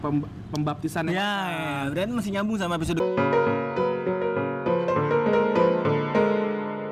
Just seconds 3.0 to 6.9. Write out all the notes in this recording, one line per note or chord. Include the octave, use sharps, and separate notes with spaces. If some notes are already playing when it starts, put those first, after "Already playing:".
Already playing: F#3 B4
C#3
A#4
C#3
F#3 B4
F#3
A#4
C#3
F3 B4
C5
D3
A#4
G#3
A#4
F3 B4
D3
G#3 A#4